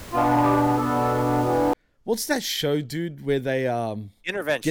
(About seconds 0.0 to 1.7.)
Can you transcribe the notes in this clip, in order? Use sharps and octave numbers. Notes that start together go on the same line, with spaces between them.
B2 B3 D4 F4
G4
B2 B3 D4 A4
E3 B3 D4